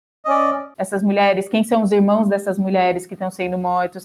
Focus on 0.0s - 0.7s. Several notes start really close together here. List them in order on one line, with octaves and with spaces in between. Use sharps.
D#5 C#4 D5